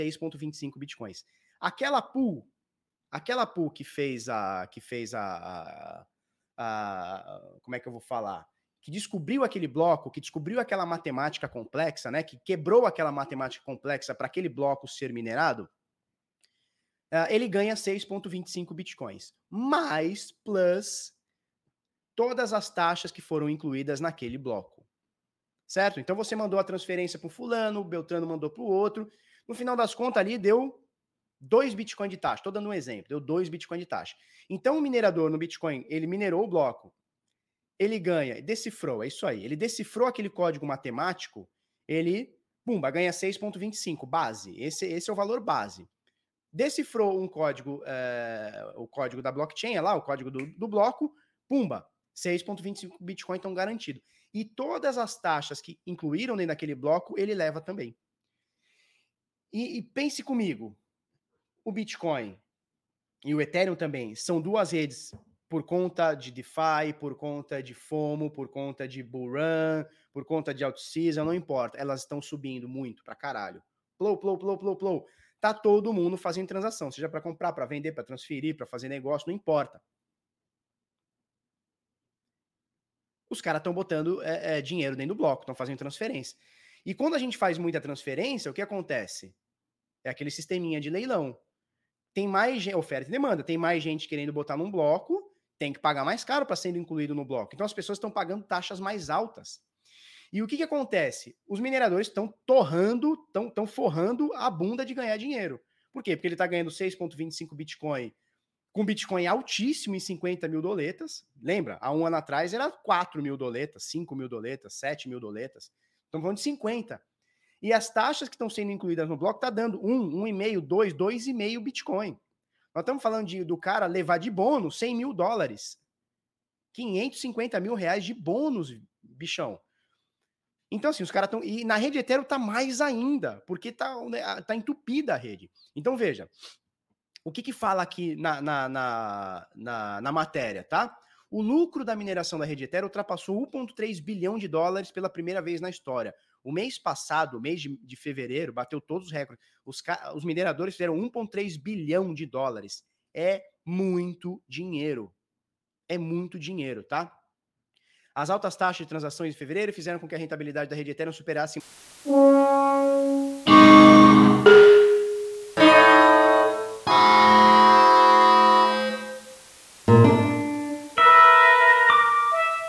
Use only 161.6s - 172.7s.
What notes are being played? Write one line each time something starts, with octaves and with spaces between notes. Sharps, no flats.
C#4
C3 G#3 D#4 C#6 D6
G#4
A2 D#4
E4 F#4 G#4 C5 G#5
A#2
D4
A#4 B4 E5
D6
E5